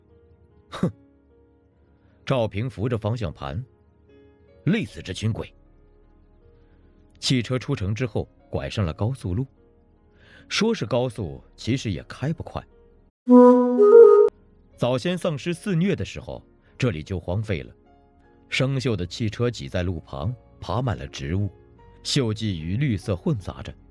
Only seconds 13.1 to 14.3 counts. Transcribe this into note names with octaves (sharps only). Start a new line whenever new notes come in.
B3
G#4
A#4
G#4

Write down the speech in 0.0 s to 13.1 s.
哼！赵平扶着方向盘，累死这群鬼。汽车出城之后，拐上了高速路。说是高速，其实也开不快。